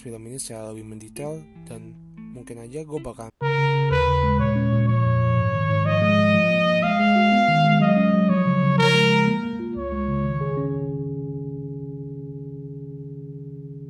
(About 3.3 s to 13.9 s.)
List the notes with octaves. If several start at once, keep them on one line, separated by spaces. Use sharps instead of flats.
C#3 A#4
C#3
C#3
D#2 B4
C#3
G#3
A#2 C#5
C#4
A#2
F3 C#5
F2
F3
G#2
D#3
G#2
F3 D#5
G#3
F3
F3
A#3
A#3
G#3 F5
G#3
F#4
B3
D#3
G#3
F#3 D#5
C#4
F#3
F3 C#5
C#3
C#3
F3 A#4
G#3
G#3
A#3
A#3
F4
C#2 C#5
G#3
C#3
D#3
G#4
C#4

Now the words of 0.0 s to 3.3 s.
film ini secara lebih mendetail dan mungkin aja gue bakal